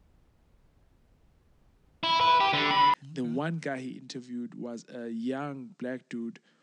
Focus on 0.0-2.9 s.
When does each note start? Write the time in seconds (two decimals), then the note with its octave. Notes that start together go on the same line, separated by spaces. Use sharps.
2.03 E4
2.21 B4
2.40 G4
2.53 D3
2.71 B5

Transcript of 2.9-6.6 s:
The one guy he interviewed was a young black dude